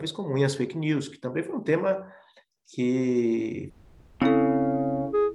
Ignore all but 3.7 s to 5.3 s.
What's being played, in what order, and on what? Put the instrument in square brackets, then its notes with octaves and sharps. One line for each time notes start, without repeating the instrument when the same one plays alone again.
[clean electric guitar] C#3 [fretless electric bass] C4 [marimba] E4 A4
[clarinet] G#4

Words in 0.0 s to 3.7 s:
vez comum. E as fake news, que também foi um tema que